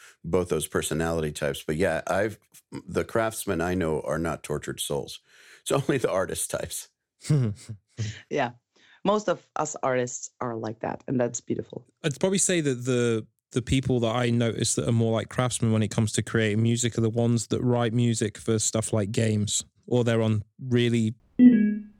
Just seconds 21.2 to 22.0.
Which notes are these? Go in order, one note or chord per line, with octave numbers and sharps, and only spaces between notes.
B3
A#3
G#3